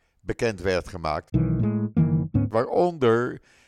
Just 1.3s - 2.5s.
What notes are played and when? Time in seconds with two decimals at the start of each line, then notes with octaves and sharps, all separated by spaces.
1.34 B1 D#3 E3
1.59 A2 G#3
1.97 F#1 D#3 E3 A#3
2.34 D2 G#2 B3 C#4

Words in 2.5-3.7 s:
Waaronder